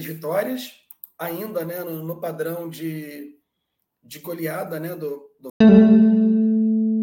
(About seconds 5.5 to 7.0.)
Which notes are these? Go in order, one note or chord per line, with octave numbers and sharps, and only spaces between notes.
A3
G3
A3